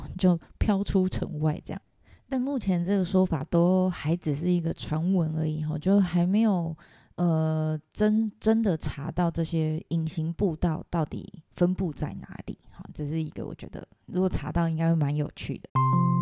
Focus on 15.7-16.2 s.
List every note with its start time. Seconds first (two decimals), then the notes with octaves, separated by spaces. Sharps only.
15.75 C3 C6
15.93 F3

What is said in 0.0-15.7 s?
就飘出城外这样。但目前这个说法都还只是一个传闻而已，哈，就还没有呃真真的查到这些隐形步道到底分布在哪里，哈，只是一个我觉得如果查到应该会蛮有趣的。